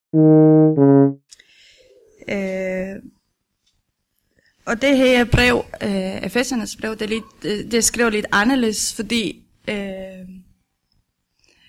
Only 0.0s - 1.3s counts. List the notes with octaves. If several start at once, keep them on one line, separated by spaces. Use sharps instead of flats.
D#3
C#3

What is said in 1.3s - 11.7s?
Øh, og det her brev, øh, Efesernes brev, det er, lidt, øh, det er skrevet lidt anderledes, fordi øh,